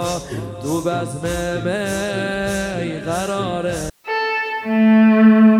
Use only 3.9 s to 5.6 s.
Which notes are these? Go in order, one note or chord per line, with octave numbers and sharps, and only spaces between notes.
A4
A3